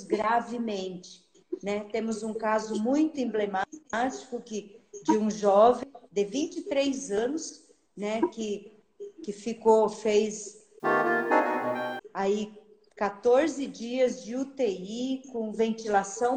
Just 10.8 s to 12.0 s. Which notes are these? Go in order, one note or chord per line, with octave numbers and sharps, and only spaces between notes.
D#3 A3 B3 F4 G4
A#3 F4
C4 D4 D#4 F#4 G#4 G#5
B3 F#4
B2
G5